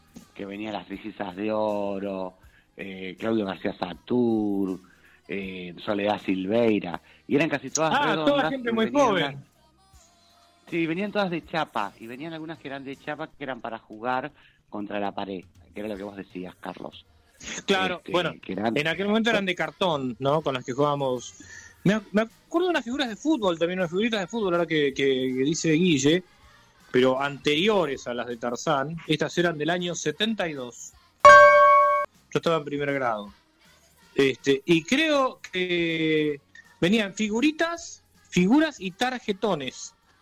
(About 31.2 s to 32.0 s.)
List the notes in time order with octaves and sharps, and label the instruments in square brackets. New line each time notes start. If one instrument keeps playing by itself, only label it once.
[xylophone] D5 [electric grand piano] C#6 G6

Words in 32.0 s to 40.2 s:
Yo estaba en primer grado. Este, y creo que venían figuritas, figuras y tarjetones.